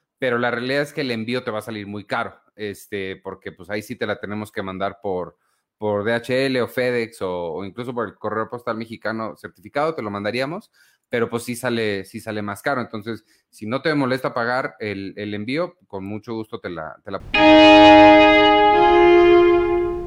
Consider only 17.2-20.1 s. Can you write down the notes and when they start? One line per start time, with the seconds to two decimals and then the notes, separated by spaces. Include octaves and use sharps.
17.35 D#4 G#4
18.73 F4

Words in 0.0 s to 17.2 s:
pero la realidad es que el envío te va a salir muy caro, este, porque pues ahí sí te la tenemos que mandar por, por DHL o FedEx o, incluso por el correo postal mexicano certificado, te lo mandaríamos, pero pues sí sale, sí sale más caro. Entonces, si no te molesta pagar el, envío, con mucho gusto te la, te la